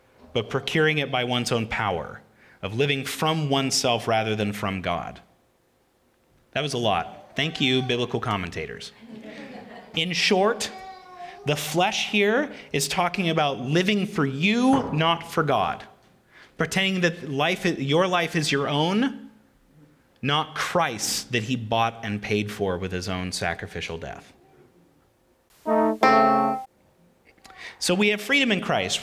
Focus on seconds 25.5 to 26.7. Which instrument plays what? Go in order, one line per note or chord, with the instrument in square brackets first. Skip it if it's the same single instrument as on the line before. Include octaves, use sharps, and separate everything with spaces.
[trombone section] A3 D#4
[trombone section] C#3 A3 [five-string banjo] C4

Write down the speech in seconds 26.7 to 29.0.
So we have freedom in Christ.